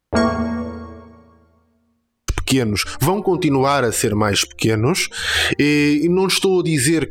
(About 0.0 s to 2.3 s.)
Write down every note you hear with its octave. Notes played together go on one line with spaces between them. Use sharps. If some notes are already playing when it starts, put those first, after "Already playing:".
E2 A2 A#3 C#6